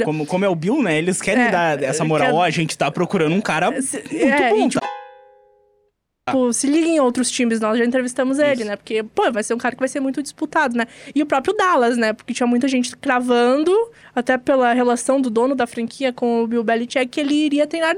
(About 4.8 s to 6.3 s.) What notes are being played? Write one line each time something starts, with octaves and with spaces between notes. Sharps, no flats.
G#4 B4 C5 G#5 A5